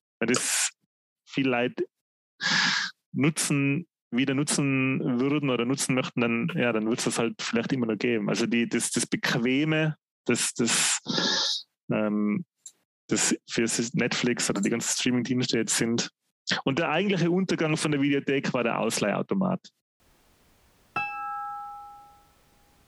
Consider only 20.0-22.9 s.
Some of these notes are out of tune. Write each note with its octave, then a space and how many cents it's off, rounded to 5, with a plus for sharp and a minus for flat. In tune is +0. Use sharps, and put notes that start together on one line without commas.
G#5 -25 E6 +0